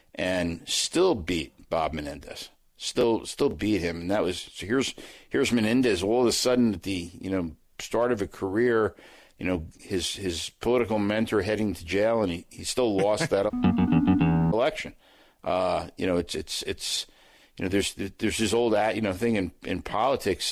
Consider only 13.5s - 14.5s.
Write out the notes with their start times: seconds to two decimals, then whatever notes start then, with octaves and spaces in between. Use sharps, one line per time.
13.53 B3
13.64 F#2 A#3
13.78 F#2 B3
13.87 D4
13.92 E2 C#4
14.07 F#2 D4
14.21 E2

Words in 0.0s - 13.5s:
and still beat Bob Menendez. Still, still beat him, and that was so. Here's here's Menendez. All of a sudden, at the you know start of a career, you know his his political mentor heading to jail, and he, he still lost that